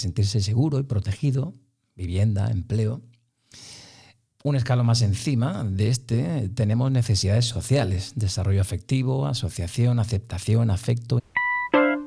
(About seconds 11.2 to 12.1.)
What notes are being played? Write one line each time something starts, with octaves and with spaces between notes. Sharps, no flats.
B5
D4 E4 C5 E5 F5